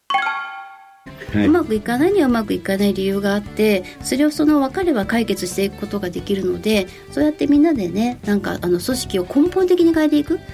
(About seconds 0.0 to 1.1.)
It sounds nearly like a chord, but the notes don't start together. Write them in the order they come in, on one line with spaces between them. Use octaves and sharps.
C#6 G5 G#6 F6 A5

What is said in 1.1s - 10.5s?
うんはい。うまくいかないにはうまくいかない理由があってそれをその分かれば解決していくことができるのでそうやってみんなでねなんかあの組織を根本的に変えていくっ